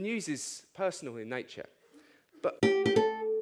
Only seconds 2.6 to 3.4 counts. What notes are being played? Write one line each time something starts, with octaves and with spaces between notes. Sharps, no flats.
G4
G4
A4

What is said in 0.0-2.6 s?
news is personal in nature, but